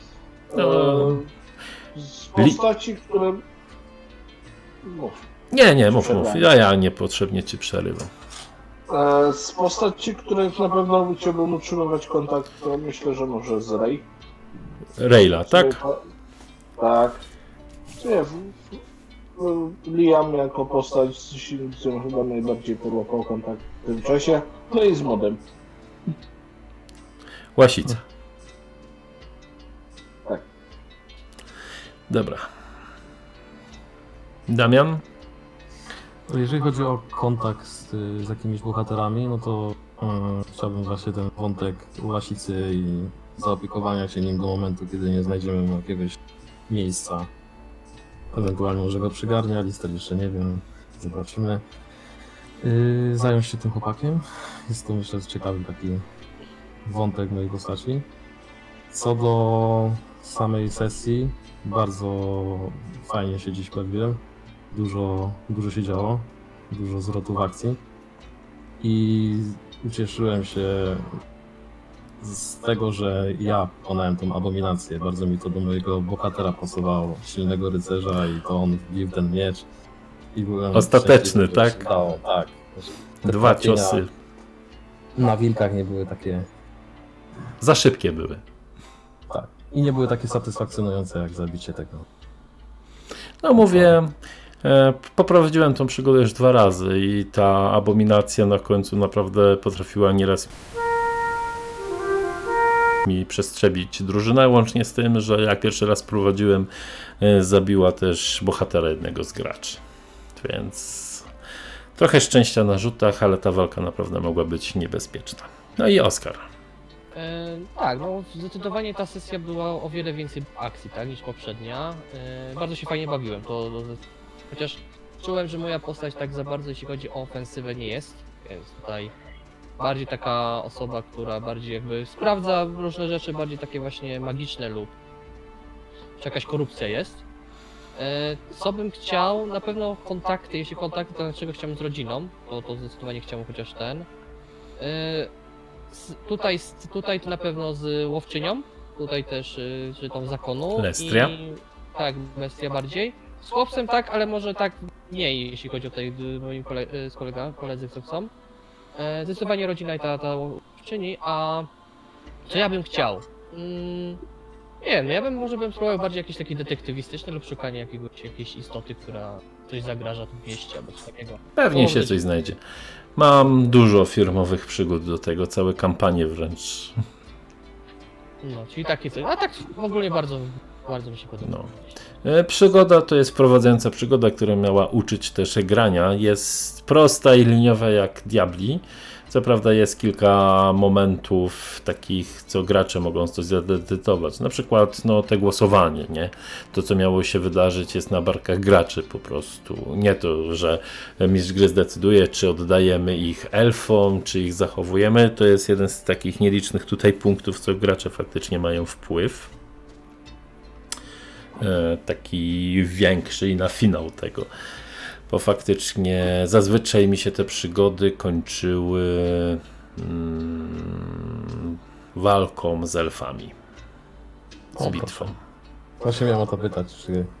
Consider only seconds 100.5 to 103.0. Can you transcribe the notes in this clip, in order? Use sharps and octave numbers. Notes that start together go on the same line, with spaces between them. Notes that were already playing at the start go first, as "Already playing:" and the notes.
A#4
G4
F4
G4
F4
A#4